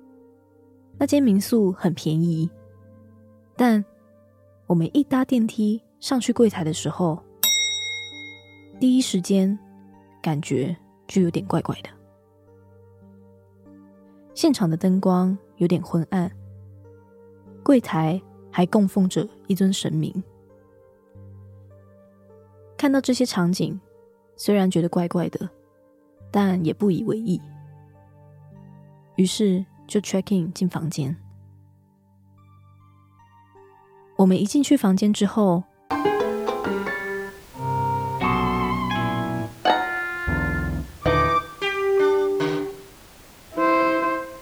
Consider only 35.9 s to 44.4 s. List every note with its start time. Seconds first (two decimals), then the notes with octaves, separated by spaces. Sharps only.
35.91 D4 E4 G5 C6 G6
36.05 G#4
36.20 A3 B4
36.47 F3 B3 C4
36.64 G3 A#3 F6
36.86 C#5 A6 C#7
37.56 G2 C3 A#4
38.21 A#1 F#2 B2 F#4 A4 C6
38.91 A#2 E4 G#5
39.65 F4 F#5 G#5 A#5
40.27 B1 E2 D3
41.06 D#2 A#2 D3 E3 D#4 D6
41.62 G4
41.99 D4
42.40 C#3
43.55 E4 C5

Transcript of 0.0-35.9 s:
那间民宿很便宜，但我们一搭电梯上去柜台的时候，第一时间感觉就有点怪怪的。现场的灯光有点昏暗，柜台还供奉着一尊神明。看到这些场景，虽然觉得怪怪的。但也不以为意，于是就 check in 进房间。我们一进去房间之后，